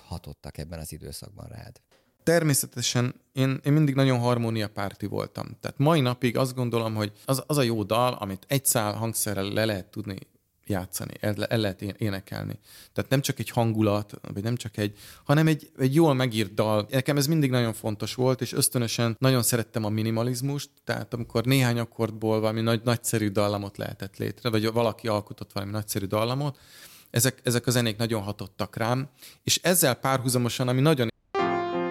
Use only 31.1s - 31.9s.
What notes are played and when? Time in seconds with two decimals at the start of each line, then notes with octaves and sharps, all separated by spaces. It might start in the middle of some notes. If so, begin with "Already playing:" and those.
31.35 G4
31.39 A2 F3 C4 F4
31.73 F3 C4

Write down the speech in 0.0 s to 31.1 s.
hatottak ebben az időszakban rád? Természetesen én, én mindig nagyon harmóniapárti voltam. Tehát mai napig azt gondolom, hogy az, az a jó dal, amit egy szál hangszerrel le lehet tudni játszani, el, el lehet énekelni. Tehát nem csak egy hangulat, vagy nem csak egy, hanem egy, egy jól megírt dal. Nekem ez mindig nagyon fontos volt, és ösztönösen nagyon szerettem a minimalizmust, tehát amikor néhány akkordból valami nagy, nagyszerű dallamot lehetett létre, vagy valaki alkotott valami nagyszerű dallamot, ezek, ezek a zenék nagyon hatottak rám, és ezzel párhuzamosan, ami nagyon